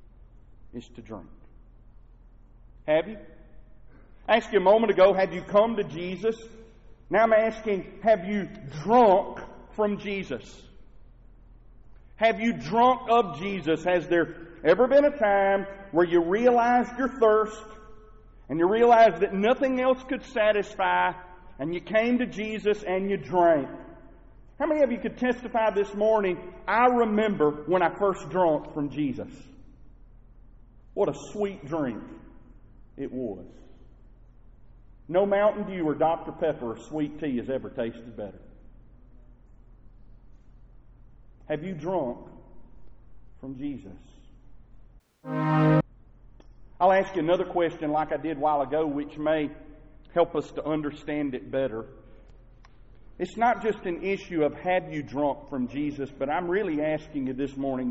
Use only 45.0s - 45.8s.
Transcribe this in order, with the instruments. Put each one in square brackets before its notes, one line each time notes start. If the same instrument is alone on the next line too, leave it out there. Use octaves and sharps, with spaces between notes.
[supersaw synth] D#3 C4 D#4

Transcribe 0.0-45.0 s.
is to drink. Have you? I asked you a moment ago, have you come to Jesus? Now I'm asking, have you drunk from Jesus? Have you drunk of Jesus? Has there ever been a time where you realized your thirst and you realized that nothing else could satisfy and you came to Jesus and you drank? How many of you could testify this morning? I remember when I first drank from Jesus. What a sweet drink it was. No Mountain Dew or Dr. Pepper or sweet tea has ever tasted better. Have you drunk from Jesus?